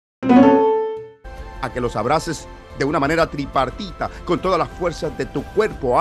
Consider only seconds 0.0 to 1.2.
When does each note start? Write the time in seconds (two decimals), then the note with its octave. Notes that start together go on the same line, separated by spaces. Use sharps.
0.23 C4
0.29 B3
0.36 C#4
0.43 A4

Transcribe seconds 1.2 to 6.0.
A que los abraces de una manera tripartita, con todas las fuerzas de tu cuerpo,